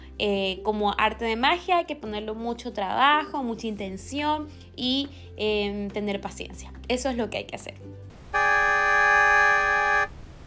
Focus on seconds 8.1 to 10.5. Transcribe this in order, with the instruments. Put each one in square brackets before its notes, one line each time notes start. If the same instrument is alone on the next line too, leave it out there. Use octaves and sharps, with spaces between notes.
[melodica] G#4 D5 G5 G#5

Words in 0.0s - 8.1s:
eh, como arte de magia hay que ponerlo mucho trabajo, mucha intención y em, tener paciencia. Eso es lo que hay que hacer.